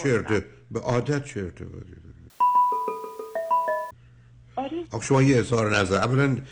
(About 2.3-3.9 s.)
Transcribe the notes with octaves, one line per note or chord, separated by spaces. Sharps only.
B5
B5
A4
A4
A4
A4
E5
B5
D#5